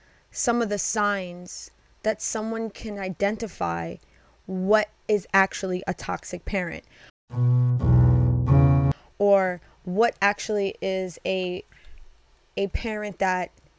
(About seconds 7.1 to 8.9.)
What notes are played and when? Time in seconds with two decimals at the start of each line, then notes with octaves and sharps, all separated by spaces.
7.31 B2
7.80 B1 E2
8.46 E2 C#3